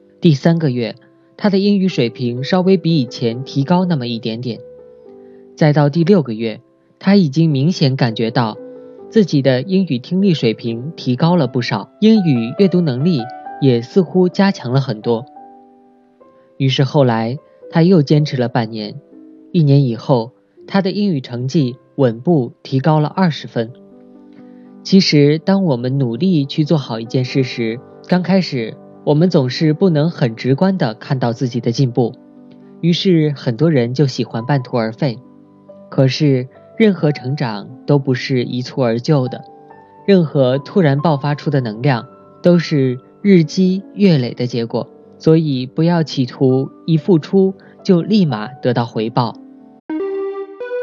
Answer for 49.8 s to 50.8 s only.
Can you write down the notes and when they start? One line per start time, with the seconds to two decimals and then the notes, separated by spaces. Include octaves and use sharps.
49.89 D#4
50.00 G4
50.60 B4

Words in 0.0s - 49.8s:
第三个月，他的英语水平稍微比以前提高那么一点点。再到第六个月，他已经明显感觉到自己的英语听力水平提高了不少，英语阅读能力也似乎加强了很多。于是后来。他又坚持了半年，一年以后，他的英语成绩稳步提高了二十分。其实，当我们努力去做好一件事时，刚开始我们总是不能很直观的看到自己的进步，于是很多人就喜欢半途而废。可是，任何成长都不是一蹴而就的，任何突然爆发出的能量都是日积月累的结果。所以，不要企图一付出就立马得到回报。